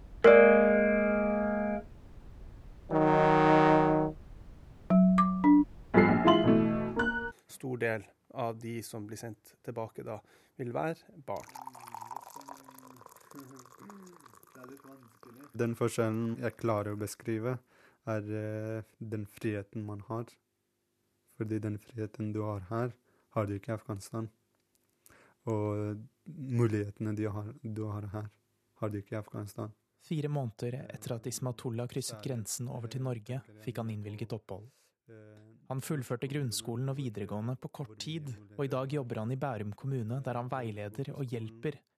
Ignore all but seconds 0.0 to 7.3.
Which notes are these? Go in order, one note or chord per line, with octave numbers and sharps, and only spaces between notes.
G#3 A#3 A#4 D5
D#3 F#3 D#4
F#3
D6
D4
B1 G2 F3 A4 C7
A#1
E3 G#3 F4 E5 C6 F#7
B2 E3 A3
A#3 F#6